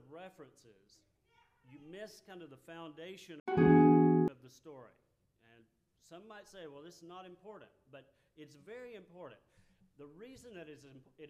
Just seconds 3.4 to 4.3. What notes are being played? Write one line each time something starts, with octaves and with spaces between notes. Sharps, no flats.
F#4
E3 B3 D4 G#4